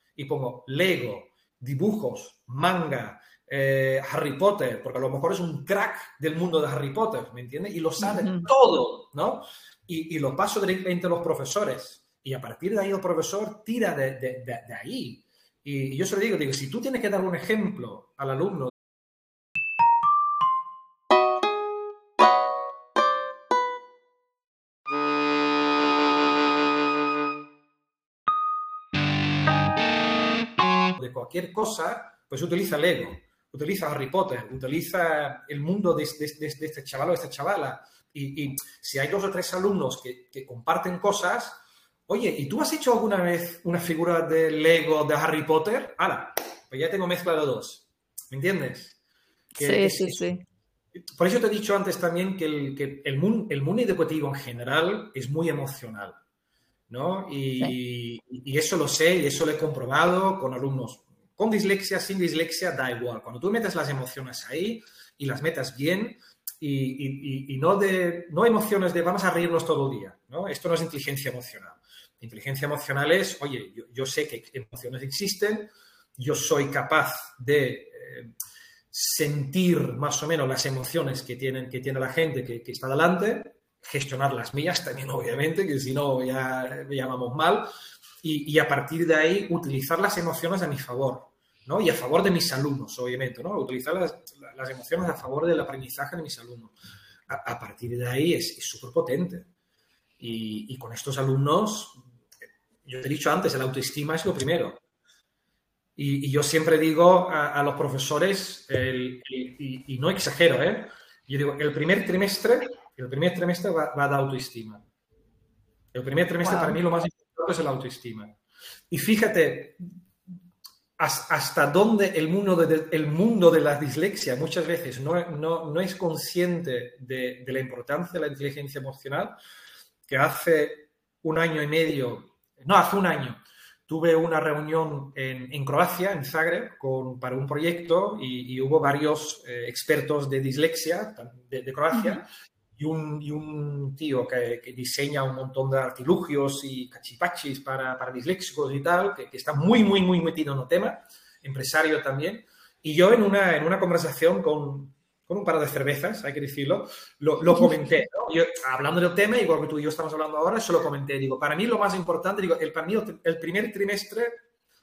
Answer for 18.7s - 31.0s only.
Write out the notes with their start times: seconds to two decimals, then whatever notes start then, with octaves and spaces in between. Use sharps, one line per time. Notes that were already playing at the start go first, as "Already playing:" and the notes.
19.55 E7
19.79 A#5
20.03 D6
20.41 C6
21.11 F#4 D#5 B5
21.43 G#4
22.19 B4 C#5 D#5 F#5
22.96 C5 D5
23.51 B4
24.88 D3 D#6
28.28 D#6
28.94 G2 D3
29.47 D#4 G5 G#5
29.78 A#3 A4
30.59 F#3 F#4 G#5 C6 C#6